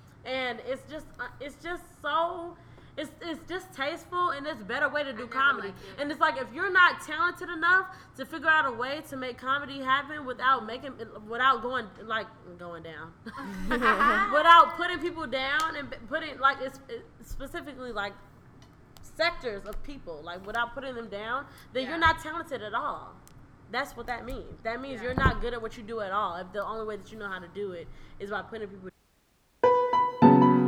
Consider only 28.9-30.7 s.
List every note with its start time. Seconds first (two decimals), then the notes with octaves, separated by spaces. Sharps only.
29.63 B4
29.93 B5
30.22 C#3 F#3 B3 A5
30.42 B5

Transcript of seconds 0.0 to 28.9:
and it's just uh, it's just so. It's, it's distasteful and it's a better way to do comedy. it. And it's like if you're not talented enough to figure out a way to make comedy happen without making without going like going down, without putting people down and putting like it's, it's specifically like sectors of people like without putting them down, then Yeah. you're not talented at all. That's what that means. That means Yeah. you're not good at what you do at all. If the only way that you know how to do it is by putting people